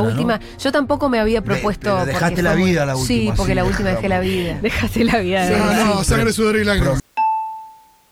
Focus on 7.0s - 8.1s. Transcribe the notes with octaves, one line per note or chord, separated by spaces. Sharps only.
A5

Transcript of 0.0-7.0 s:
última. Yo tampoco me había propuesto. pero dejaste la vida la Sí, última, porque sí, la última dejé la vida. Dejaste la vida. Sí, No, no, sangre, sudor y lágrimas.